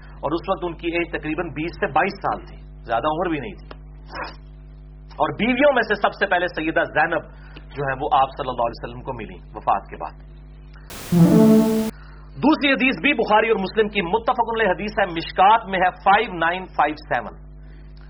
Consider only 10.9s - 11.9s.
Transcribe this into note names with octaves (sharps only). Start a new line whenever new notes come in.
F3
E3
D4
A3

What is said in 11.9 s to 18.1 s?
دوسری حدیث بھی بخاری اور مسلم کی متفق علیہ حدیث ہے۔ مشکات میں ہے five nine five seven